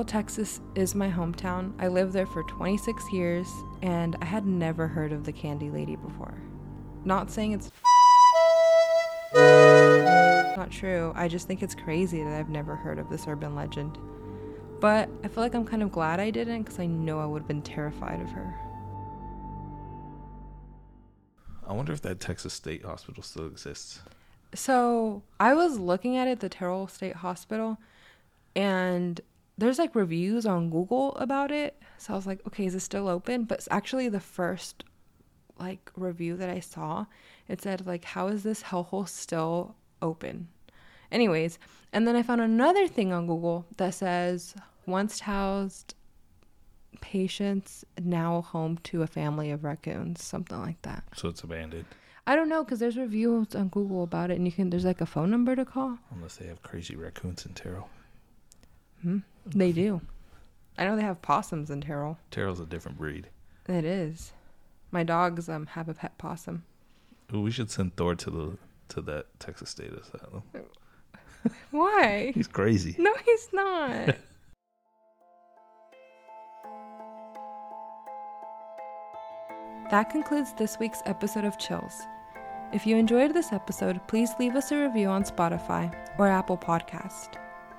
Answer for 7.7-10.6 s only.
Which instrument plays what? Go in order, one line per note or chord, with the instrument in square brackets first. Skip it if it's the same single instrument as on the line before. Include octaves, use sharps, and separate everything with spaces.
[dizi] B5
E5
[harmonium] D3 D#5 [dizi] B4
[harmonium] F3 [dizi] F#5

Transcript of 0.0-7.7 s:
Texas is my hometown. I lived there for 26 years and I had never heard of the Candy Lady before. Not saying it's